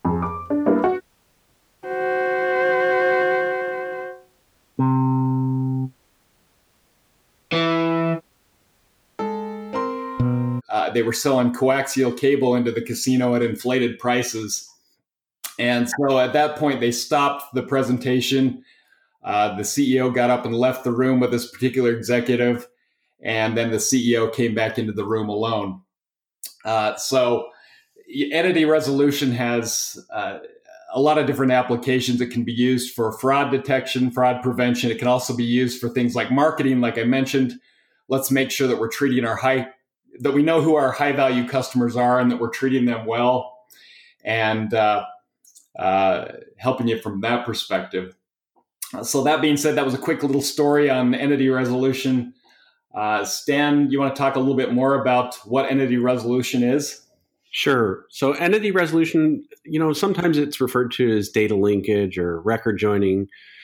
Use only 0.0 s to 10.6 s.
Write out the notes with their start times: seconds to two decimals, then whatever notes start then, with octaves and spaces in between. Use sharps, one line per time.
0.05 F2 G#4
0.22 D6
0.50 D4
0.66 G3 A#3 B3 D4 E4
0.84 F#4
1.88 F#4 C5
4.79 C3
7.53 E3
9.19 G#3 A4
9.73 C4 A#4 C6
10.20 B2